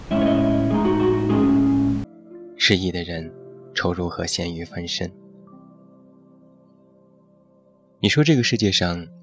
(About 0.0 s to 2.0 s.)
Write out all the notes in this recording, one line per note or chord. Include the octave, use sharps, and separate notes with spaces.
A2 G#3 C#4 E4 E5
C#5
D#5
A2 G#3 D#4 G#4
F#4
F#4
A2 G#3 C#4 G#4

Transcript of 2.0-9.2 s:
失意的人愁如何咸鱼翻身。你说这个世界上